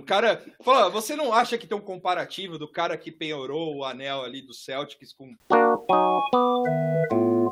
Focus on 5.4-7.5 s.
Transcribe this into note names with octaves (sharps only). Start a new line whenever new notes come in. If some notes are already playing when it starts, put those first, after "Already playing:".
A#3 D4 F#4
F#3 D#4 G#5 C#6
B3 D6
D#3 B4 E5
A2 B3 F4